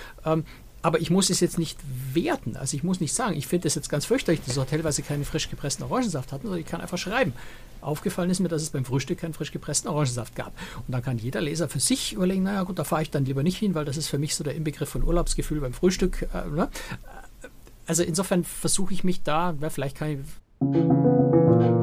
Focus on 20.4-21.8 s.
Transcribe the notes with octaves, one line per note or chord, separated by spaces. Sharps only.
C#3
E3
C#3
B3
C#3
E3
A#2
A#3